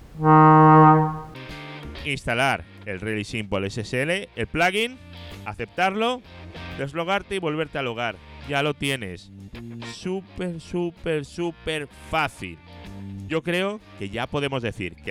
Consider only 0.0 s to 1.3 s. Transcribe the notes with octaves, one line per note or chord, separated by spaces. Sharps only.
D#3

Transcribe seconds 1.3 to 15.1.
instalar el Really Simple SSL, el plugin, aceptarlo, deslogarte y volverte a logar. Ya lo tienes. súper, súper, súper fácil. Yo creo que ya podemos decir que